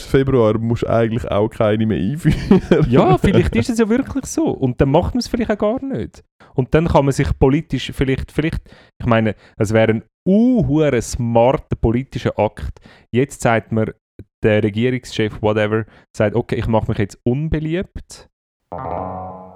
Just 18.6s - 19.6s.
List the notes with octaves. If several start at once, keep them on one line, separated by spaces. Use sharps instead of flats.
F2
C3
E2
F2
F#2